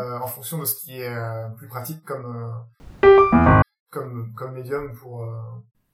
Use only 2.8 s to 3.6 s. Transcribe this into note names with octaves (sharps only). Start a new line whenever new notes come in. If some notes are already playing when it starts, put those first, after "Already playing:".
G4
D6
E2
G#1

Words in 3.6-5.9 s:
comme comme médium pour euh,